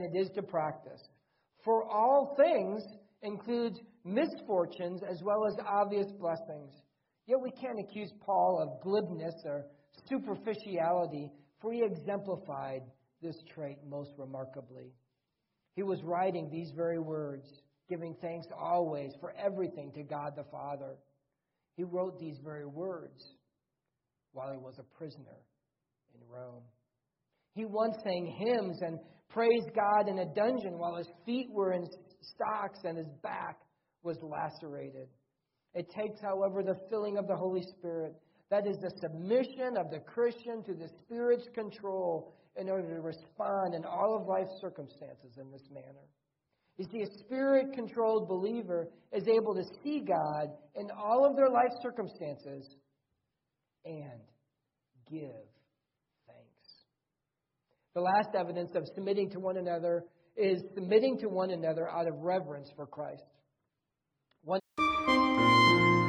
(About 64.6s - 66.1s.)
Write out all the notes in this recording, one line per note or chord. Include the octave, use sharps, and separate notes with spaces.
D#4 D6
C4 C6
A#2 C6
F3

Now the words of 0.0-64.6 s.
it is to practice. For all things includes misfortunes as well as obvious blessings. Yet we can't accuse Paul of glibness or superficiality, for he exemplified this trait most remarkably. He was writing these very words, giving thanks always for everything to God the Father. He wrote these very words while he was a prisoner in Rome. He once sang hymns and praised God in a dungeon while his feet were in stocks and his back was lacerated. It takes, however, the filling of the Holy Spirit. That is the submission of the Christian to the Spirit's control in order to respond in all of life's circumstances in this manner. You see, a spirit controlled believer is able to see God in all of their life circumstances and give thanks. The last evidence of submitting to one another is submitting to one another out of reverence for Christ. One